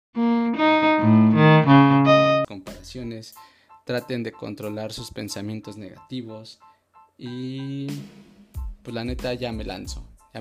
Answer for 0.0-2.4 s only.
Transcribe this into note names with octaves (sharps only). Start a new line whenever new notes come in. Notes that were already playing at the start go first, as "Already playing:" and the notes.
A#3
D#4
A2
D#3
C#3
D#5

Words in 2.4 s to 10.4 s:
comparaciones, traten de controlar sus pensamientos negativos y pues la neta ya me lanzo, ya